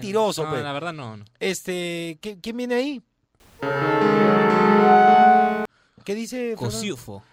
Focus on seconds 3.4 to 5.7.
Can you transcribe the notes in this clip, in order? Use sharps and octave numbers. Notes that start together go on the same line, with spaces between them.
C#3 A4
D#3
G#3
F#3
G#3
G#3 F#5
A3